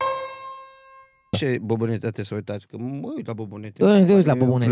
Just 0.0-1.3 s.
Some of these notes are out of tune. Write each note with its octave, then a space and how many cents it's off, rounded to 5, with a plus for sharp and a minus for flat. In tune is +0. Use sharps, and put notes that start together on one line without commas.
C5 +30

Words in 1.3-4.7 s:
Ce bobonete trebuie să uitați? Că mă uit la bobonete. Eu te uiți la Bobonete.